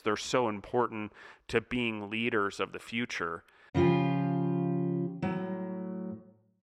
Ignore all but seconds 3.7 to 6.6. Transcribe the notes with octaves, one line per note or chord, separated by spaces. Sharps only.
C#3 F3 F4 G4 G#5
A2 F#3